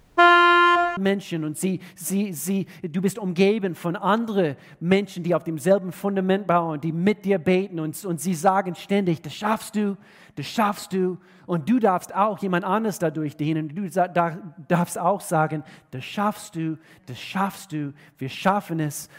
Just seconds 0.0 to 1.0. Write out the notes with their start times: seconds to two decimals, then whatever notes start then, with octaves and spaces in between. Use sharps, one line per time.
0.18 F4